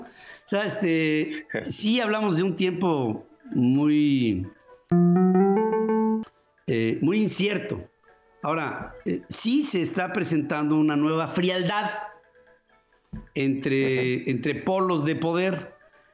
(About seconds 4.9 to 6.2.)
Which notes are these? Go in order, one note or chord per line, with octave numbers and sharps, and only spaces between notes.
F3
F#3
F#3
G3
A3
A3
A3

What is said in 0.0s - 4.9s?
O sea, este, sí hablamos de un tiempo muy,